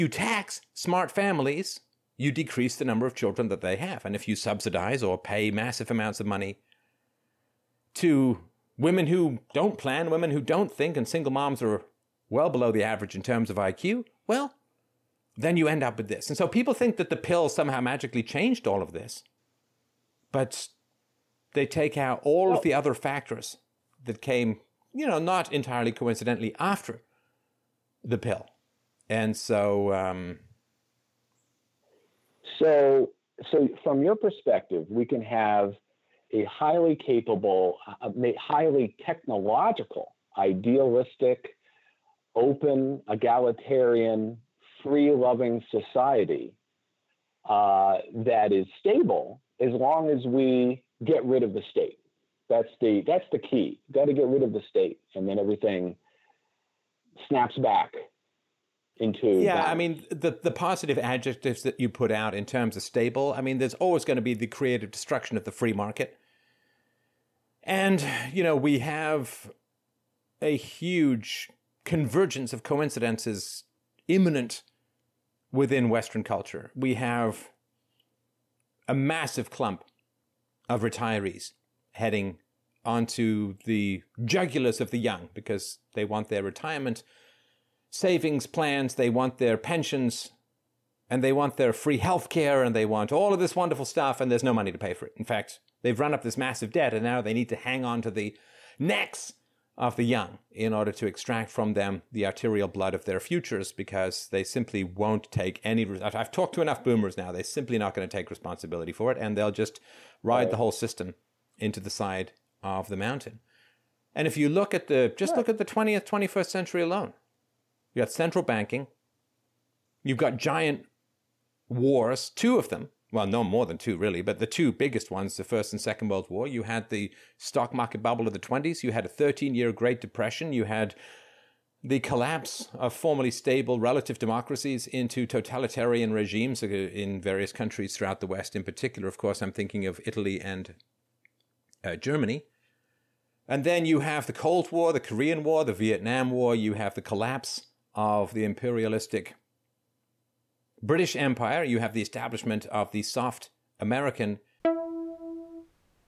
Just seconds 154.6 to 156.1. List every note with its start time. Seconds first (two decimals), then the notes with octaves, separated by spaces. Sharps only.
154.65 E4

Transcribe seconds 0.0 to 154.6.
you tax smart families, you decrease the number of children that they have. And if you subsidize or pay massive amounts of money to women who don't plan, women who don't think, and single moms are well below the average in terms of IQ, well, then you end up with this. And so people think that the pill somehow magically changed all of this. But they take out all of the other factors that came, you know, not entirely coincidentally after the pill. And so. Um, so, so from your perspective, we can have a highly capable, a highly technological, idealistic, open, egalitarian, free loving society uh, that is stable as long as we get rid of the state. That's the that's the key. Got to get rid of the state, and then everything snaps back into. Yeah, balance. I mean the the positive adjectives that you put out in terms of stable. I mean, there's always going to be the creative destruction of the free market, and you know we have a huge convergence of coincidences imminent within Western culture. We have a massive clump of retirees heading onto the jugulars of the young because they want their retirement savings plans, they want their pensions, and they want their free health care, and they want all of this wonderful stuff, and there's no money to pay for it. In fact, they've run up this massive debt, and now they need to hang on to the necks of the young in order to extract from them the arterial blood of their futures because they simply won't take any. I've talked to enough boomers now. They're simply not going to take responsibility for it and they'll just ride right. the whole system into the side of the mountain. And if you look at the, just look at the 20th, 21st century alone. You got central banking. You've got giant wars, two of them well, no more than two really, but the two biggest ones, the First and Second World War, you had the stock market bubble of the 20s, you had a 13 year Great Depression, you had the collapse of formerly stable relative democracies into totalitarian regimes in various countries throughout the West. In particular, of course, I'm thinking of Italy and uh, Germany. And then you have the Cold War, the Korean War, the Vietnam War, you have the collapse of the imperialistic British Empire, you have the establishment of the soft American